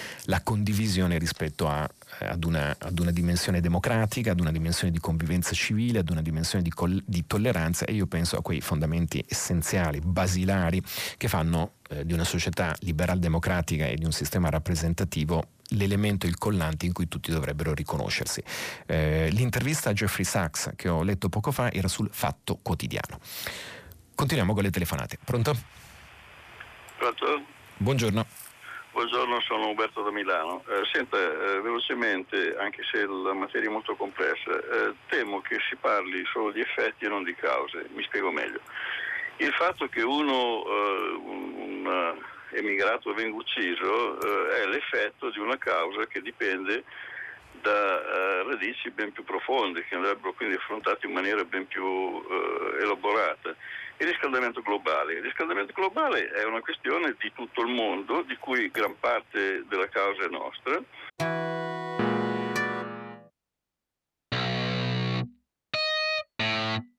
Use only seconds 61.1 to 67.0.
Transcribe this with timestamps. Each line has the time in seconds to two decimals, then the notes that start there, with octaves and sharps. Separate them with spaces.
61.20 E3 F#4 B4
61.99 A#2 G#3
62.56 D5
64.32 B1
65.74 D#5
66.40 A2